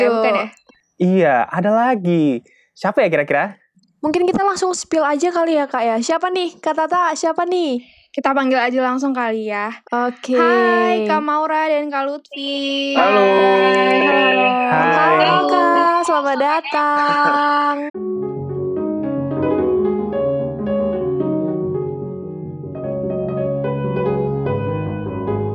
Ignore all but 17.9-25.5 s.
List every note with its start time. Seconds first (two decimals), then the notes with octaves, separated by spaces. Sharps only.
17.94 G#3 F#4
18.15 C#3
18.22 G#4
18.36 F#1
18.49 F#4
18.57 F#2
18.76 G#3 D#4
18.97 C#3
19.03 C#4
19.17 F#1
19.31 D#4
19.37 F#2
19.42 B4
19.50 G#4
19.58 D#2 F#4
19.77 G#3
19.85 G#4
19.99 D#2
20.12 C#5
20.19 C#3
20.39 D#2
20.59 G#3
20.66 C#5
20.79 D#2
20.93 F#4
21.01 C#3
21.20 F#3 D#4
21.40 D#3
21.48 F#4
21.62 F#1
21.74 G#4
21.82 F#2
22.02 F#3
22.22 D#3
22.42 F#1
22.63 F#2
22.75 D#5
22.83 C#2 C#5
23.03 F#3
23.10 D#5
23.24 C#2 D#5
23.37 C#5
23.44 C#3
23.64 C#2 B4
23.84 F#3
23.96 B4
24.04 C#2 G#4
24.25 C#3
24.45 G#1 B4
24.67 D#3
24.86 G#1
25.06 F#2
25.27 G#1 G#4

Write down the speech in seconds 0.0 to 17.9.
Waduh. bukan ya? Iya, ada lagi. Siapa ya kira-kira? Mungkin kita langsung spill aja kali ya Kak ya. Siapa nih? Kak Tata, siapa nih? Kita panggil aja langsung kali ya. Oke. Hai Kak Maura dan Kak Lutfi. Halo. Hai. Halo Kak, selamat datang.